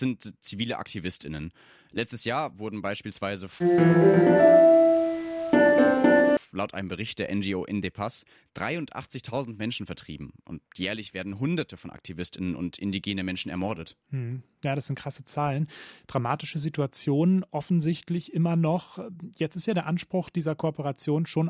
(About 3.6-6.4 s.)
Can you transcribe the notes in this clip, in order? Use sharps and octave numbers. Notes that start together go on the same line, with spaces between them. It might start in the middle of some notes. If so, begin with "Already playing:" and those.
Already playing: F3
E3
F3
G3
F3
D4
E4
D4
C4
D4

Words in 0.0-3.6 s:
sind zivile Aktivistinnen. Letztes Jahr wurden beispielsweise